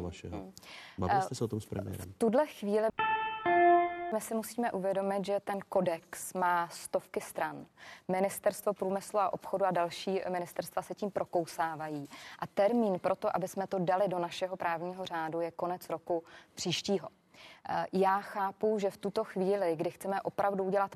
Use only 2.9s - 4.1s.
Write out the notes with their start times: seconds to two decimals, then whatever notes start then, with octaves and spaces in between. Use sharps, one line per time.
2.99 A4
3.46 F4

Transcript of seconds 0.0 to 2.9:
vašeho. Hmm. Bavili jste se o tom s premiérem? V tuhle chvíli